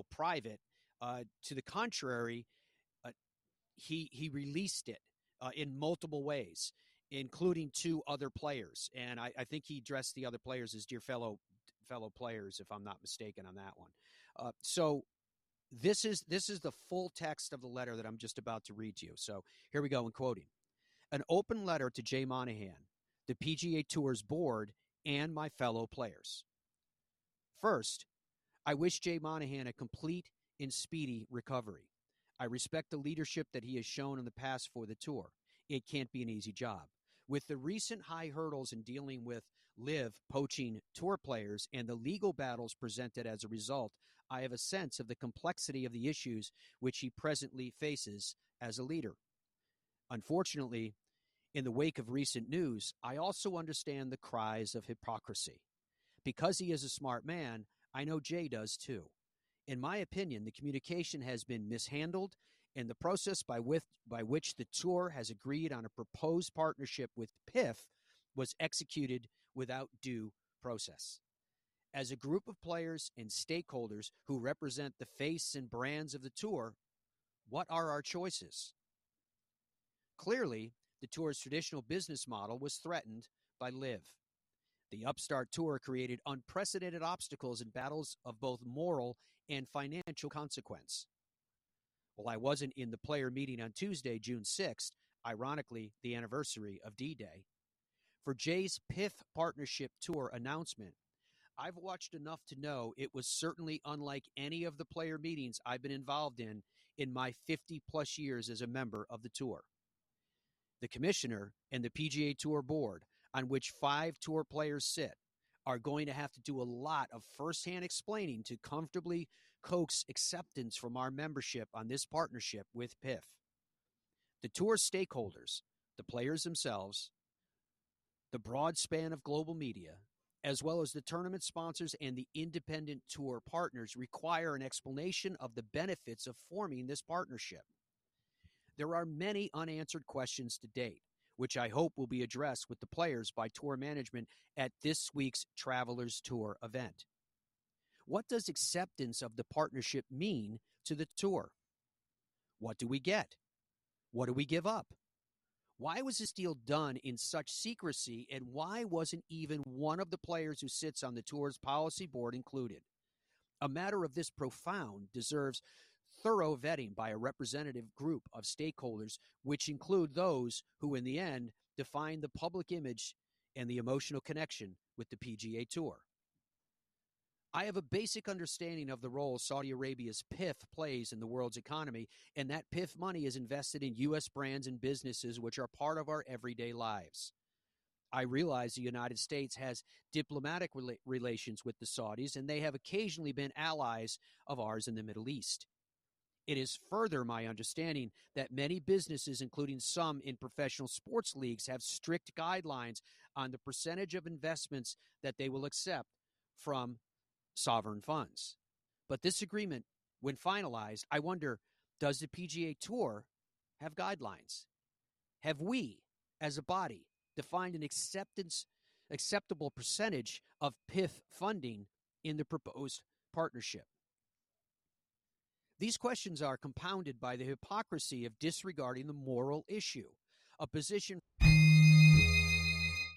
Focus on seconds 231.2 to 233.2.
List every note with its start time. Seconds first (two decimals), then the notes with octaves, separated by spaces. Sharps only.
231.41 D#3 D#6 C7
232.14 E2